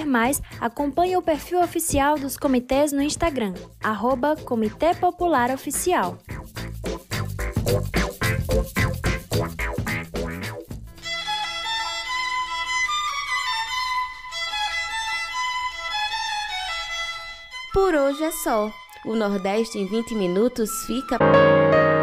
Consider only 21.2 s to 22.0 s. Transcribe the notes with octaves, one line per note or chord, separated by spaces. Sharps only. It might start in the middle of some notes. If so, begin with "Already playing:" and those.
Already playing: F#2 D#3 G#3 C#4 C5
C#5
D#5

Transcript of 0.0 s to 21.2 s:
mais, acompanhe o perfil oficial dos comitês no Instagram, arroba Comitê Popular Oficial. Por hoje é só. O Nordeste em 20 minutos fica